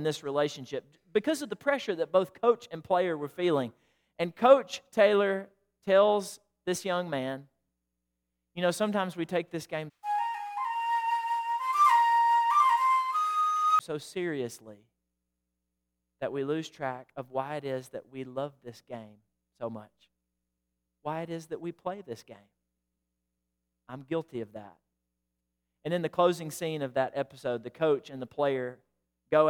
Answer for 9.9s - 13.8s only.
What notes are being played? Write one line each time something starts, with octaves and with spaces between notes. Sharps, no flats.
G#5
A#5
G#5
C6
A#5
C6
D6
C6
A#5
D6
C6
A#5
C6
D#6